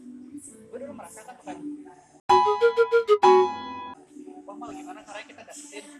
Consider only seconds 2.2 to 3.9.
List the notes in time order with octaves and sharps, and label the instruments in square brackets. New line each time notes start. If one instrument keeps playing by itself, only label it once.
[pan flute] F#4 [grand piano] G#5 B5
[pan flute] G#4
A#4
A#4
A#4
G#4
[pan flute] F#4 [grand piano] G#5 B5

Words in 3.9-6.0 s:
mal gimana caranya kita dapetin